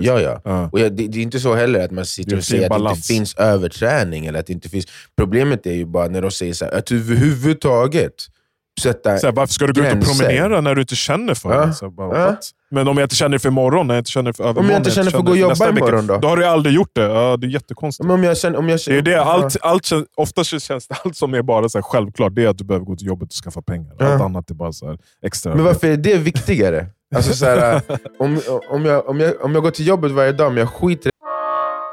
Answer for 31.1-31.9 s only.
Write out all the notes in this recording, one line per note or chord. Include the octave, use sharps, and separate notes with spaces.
D4 F4 C#5 D#5 C#6